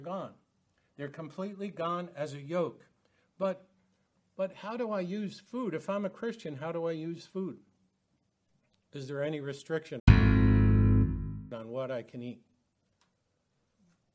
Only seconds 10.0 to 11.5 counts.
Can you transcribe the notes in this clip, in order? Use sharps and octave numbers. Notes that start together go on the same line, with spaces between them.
G#1 F2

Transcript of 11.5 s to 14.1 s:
on what I can eat?